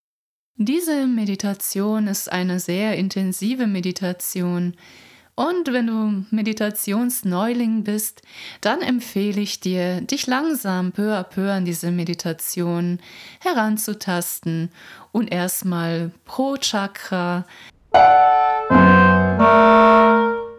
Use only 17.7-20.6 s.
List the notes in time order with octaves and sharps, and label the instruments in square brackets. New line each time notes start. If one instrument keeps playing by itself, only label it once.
[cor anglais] A4 [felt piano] D5 F#5
[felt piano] F#2 B3 [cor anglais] C5
[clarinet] A3 [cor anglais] A#4 [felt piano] D5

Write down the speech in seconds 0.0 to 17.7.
Diese Meditation ist eine sehr intensive Meditation, und wenn du Meditationsneuling bist, dann empfehle ich dir, dich langsam peu à peu an diese Meditation heranzutasten und erstmal pro Chakra